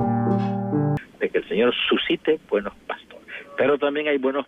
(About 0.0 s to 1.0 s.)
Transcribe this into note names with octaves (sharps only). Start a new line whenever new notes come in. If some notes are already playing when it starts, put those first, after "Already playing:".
Already playing: A#2 G3
G3
D3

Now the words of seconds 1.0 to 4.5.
de que el Señor suscite buenos pastores. Pero también hay buenos